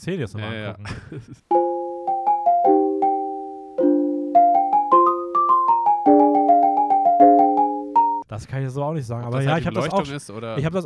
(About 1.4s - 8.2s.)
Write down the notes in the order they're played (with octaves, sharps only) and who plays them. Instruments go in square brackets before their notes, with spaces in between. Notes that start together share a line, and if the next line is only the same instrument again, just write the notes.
[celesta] F4 C5 G#5
G5
G#5
F5
D#4 G4 C5 G5
G5
D4 F4 C5
F5
G5
G#5
F4 C5 C6
D#6
D6
C6
A#5
G#5
D4 G#4 D5 G5
G#5
G5
F5
G5
G#5
G5
F5
D4 G#4 C5 F5
G5
G#5
A#5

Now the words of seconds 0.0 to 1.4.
Szene jetzt nochmal Ja, ja. angucken.